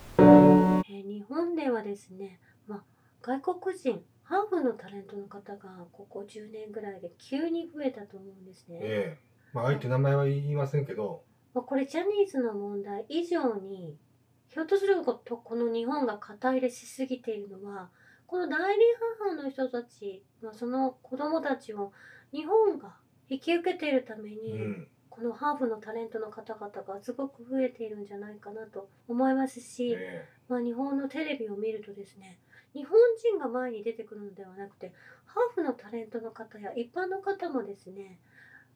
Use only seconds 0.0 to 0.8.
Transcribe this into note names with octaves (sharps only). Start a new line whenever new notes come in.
D3 F#3